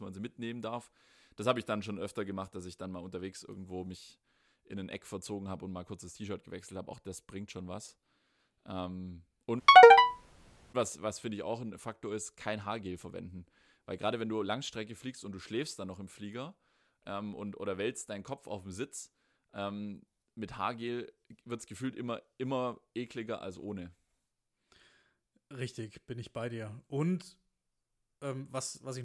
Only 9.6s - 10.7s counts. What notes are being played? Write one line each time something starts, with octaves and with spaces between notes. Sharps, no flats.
C#6
F#5
A#4
G5
B5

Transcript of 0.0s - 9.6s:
man sie mitnehmen darf. Das habe ich dann schon öfter gemacht, dass ich dann mal unterwegs irgendwo mich in ein Eck verzogen habe und mal kurz das T-Shirt gewechselt habe. Auch das bringt schon was. Ähm, und